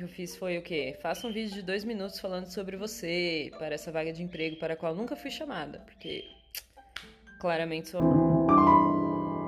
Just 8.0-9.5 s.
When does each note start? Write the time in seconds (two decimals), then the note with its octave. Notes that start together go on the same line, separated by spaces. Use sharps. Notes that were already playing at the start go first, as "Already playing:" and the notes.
Already playing: D2 E3 C4
8.12 E3
8.30 E3
8.48 G2 D6
8.58 C6
8.67 B5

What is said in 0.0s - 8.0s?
eu fiz foi o quê? Faça um vídeo de dois minutos falando sobre você, para essa vaga de emprego para a qual nunca fui chamada. Porque claramente sou